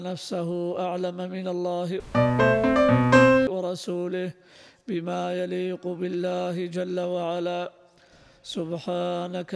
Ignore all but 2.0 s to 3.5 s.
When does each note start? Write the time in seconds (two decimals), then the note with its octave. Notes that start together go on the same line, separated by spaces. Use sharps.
2.15 B2 D5
2.39 A3 C5
2.64 C4
2.76 D5
2.89 B2
3.12 C4 C5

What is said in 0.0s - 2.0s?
نفسه أعلم من الله